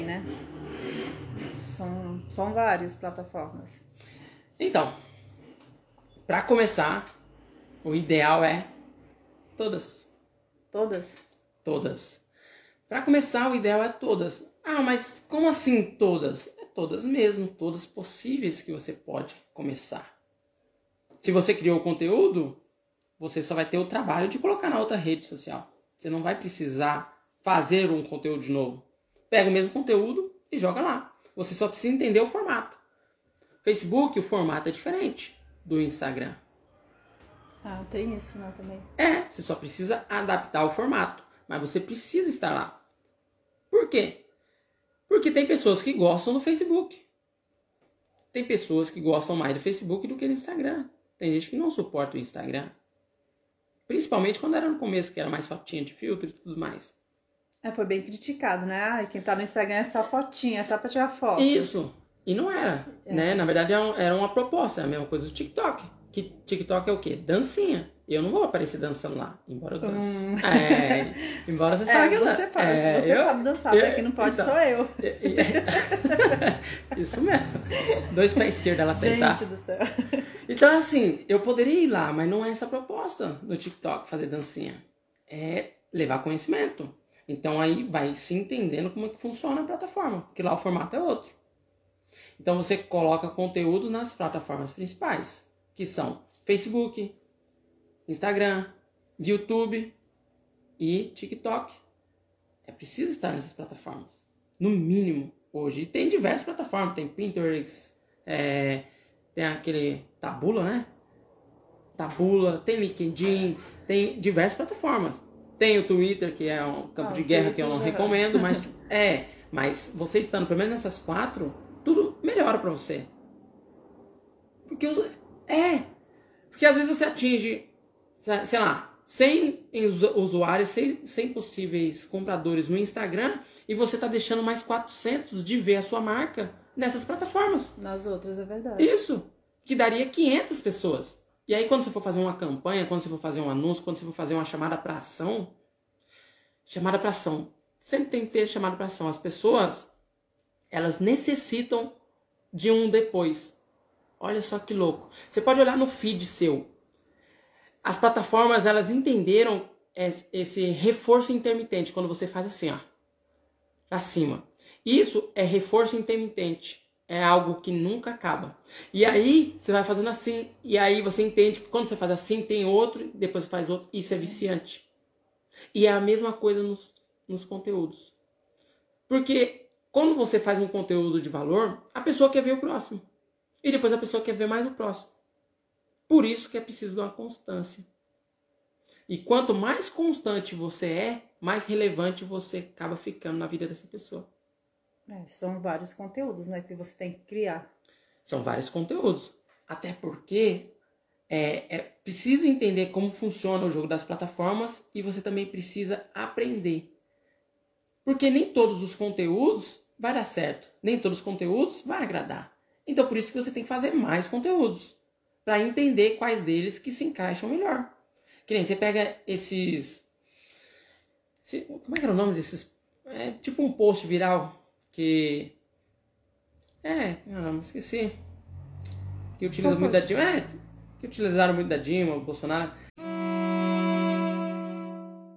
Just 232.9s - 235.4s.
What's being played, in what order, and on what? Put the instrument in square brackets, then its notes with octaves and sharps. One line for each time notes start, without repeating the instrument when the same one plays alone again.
[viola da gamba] F#3 E4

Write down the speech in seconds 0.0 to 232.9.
né? São, são várias plataformas. Então, para começar, o ideal é todas. Todas? Todas. Para começar, o ideal é todas. Ah, mas como assim todas? É todas mesmo, todas possíveis que você pode começar. Se você criou o conteúdo, você só vai ter o trabalho de colocar na outra rede social. Você não vai precisar fazer um conteúdo de novo. Pega o mesmo conteúdo e joga lá. Você só precisa entender o formato. Facebook, o formato é diferente do Instagram. Ah, tem isso né, também. É, você só precisa adaptar o formato, mas você precisa estar lá. Por quê? Porque tem pessoas que gostam do Facebook. Tem pessoas que gostam mais do Facebook do que do Instagram. Tem gente que não suporta o Instagram. Principalmente quando era no começo, que era mais fotinha de filtro e tudo mais. É, foi bem criticado, né? Ai, quem tá no Instagram é só fotinha, é só pra tirar foto. Isso. E não era, é. né? Na verdade era uma proposta, é a mesma coisa do TikTok. Que TikTok é o quê? Dancinha. Eu não vou aparecer dançando lá, embora eu dance. Hum. É, embora você é, saiba que você pode, é, você eu, sabe dançar, eu, quem não pode então, sou eu. Isso mesmo. Dois pés esquerdos ela tentar. Gente do céu. Então, assim, eu poderia ir lá, mas não é essa a proposta do TikTok, fazer dancinha. É levar conhecimento. Então aí vai se entendendo como é que funciona a plataforma, porque lá o formato é outro. Então você coloca conteúdo nas plataformas principais, que são Facebook, Instagram, YouTube e TikTok. É preciso estar nessas plataformas, no mínimo hoje. E tem diversas plataformas, tem Pinterest, é, tem aquele Tabula, né? Tabula, tem LinkedIn, tem diversas plataformas. Tem o Twitter, que é um campo Ah, de guerra que eu não recomendo, mas tipo, é, mas você estando pelo menos nessas quatro, tudo melhora pra você. Porque os- é, porque às vezes você atinge, sei lá, 100 usu- usuários, 100, 100 possíveis compradores no Instagram e você tá deixando mais 400 de ver a sua marca nessas plataformas. Nas outras, é verdade. Isso, que daria 500 pessoas. E aí quando você for fazer uma campanha, quando você for fazer um anúncio, quando você for fazer uma chamada para ação, chamada para ação, sempre tem que ter chamada para ação. As pessoas, elas necessitam de um depois. Olha só que louco. Você pode olhar no feed seu. As plataformas, elas entenderam es- esse reforço intermitente quando você faz assim, ó, pra cima. Isso é reforço intermitente. É algo que nunca acaba. E aí, você vai fazendo assim, e aí você entende que quando você faz assim, tem outro, depois faz outro, isso é viciante. E é a mesma coisa nos, nos conteúdos. Porque quando você faz um conteúdo de valor, a pessoa quer ver o próximo. E depois a pessoa quer ver mais o próximo. Por isso que é preciso de uma constância. E quanto mais constante você é, mais relevante você acaba ficando na vida dessa pessoa. É, são vários conteúdos, né, que você tem que criar. São vários conteúdos. Até porque é, é preciso entender como funciona o jogo das plataformas e você também precisa aprender. Porque nem todos os conteúdos vai dar certo, nem todos os conteúdos vai agradar. Então por isso que você tem que fazer mais conteúdos para entender quais deles que se encaixam melhor. Que nem você pega esses se- como é que era o nome desses? É tipo um post viral que é, caramba, esqueci. Que utiliza muito da? Dilma. É, que utilizaram muito da Dilma, o Bolsonaro.